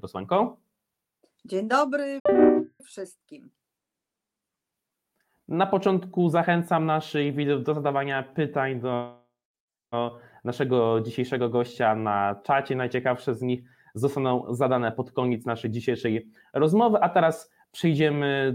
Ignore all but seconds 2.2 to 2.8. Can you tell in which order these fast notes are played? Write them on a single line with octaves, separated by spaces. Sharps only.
D5 G4 B3 F#4 D#4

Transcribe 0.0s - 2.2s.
posłanko. Dzień dobry